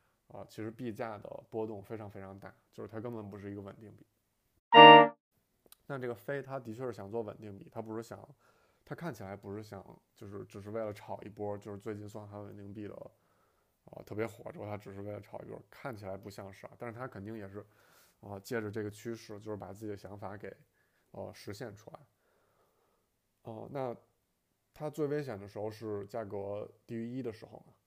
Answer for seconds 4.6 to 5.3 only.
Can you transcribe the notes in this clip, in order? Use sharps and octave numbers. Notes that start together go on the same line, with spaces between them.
D#3 A#3 D4 A#5